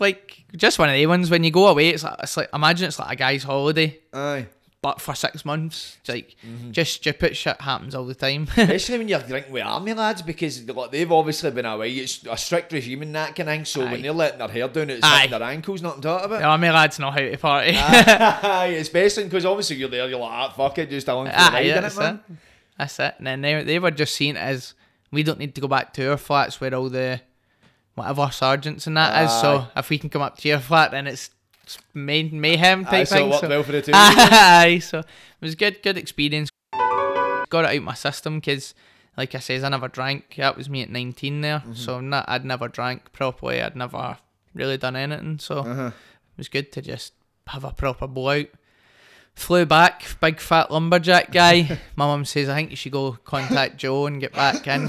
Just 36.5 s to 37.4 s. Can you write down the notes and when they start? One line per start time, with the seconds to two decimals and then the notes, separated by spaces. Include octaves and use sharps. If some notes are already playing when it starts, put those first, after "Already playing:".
36.73 A5
36.79 B4 B5
36.91 D6
36.98 C#5 C#6
37.16 B4 B5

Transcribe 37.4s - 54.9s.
Got it out my system because, like I says, I never drank. That was me at nineteen there. Mm-hmm. So not, I'd never drank properly. I'd never really done anything. So Uh-huh. it was good to just have a proper blowout. Flew back, big fat lumberjack guy. My mum says, I think you should go contact Joe and get back in.